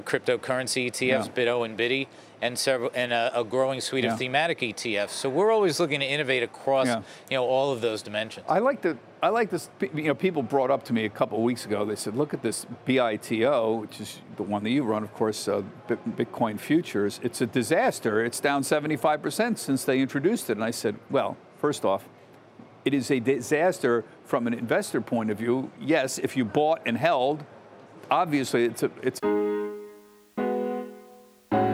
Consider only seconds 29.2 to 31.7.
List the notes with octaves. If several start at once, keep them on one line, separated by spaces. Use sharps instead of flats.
G#3 D#4 G#4
G#3 B3 F#4
A2 G#3 C#4 F#4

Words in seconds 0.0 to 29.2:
cryptocurrency ETFs, Yeah. BITO and BITI, and several and a, a growing suite Yeah. of thematic ETFs. So we're always looking to innovate across, Yeah. you know, all of those dimensions. I like the I like this. You know, people brought up to me a couple of weeks ago. They said, "Look at this BITO, which is the one that you run, of course, uh, Bitcoin futures. It's a disaster. It's down 75 percent since they introduced it." And I said, "Well, first off, it is a disaster from an investor point of view. Yes, if you bought and held, obviously it's a it's